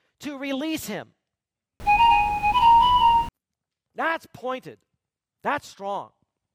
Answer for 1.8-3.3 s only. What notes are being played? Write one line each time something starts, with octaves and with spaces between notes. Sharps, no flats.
G#5
A#5
G#5
G#5
B5
A#5
B5
A#5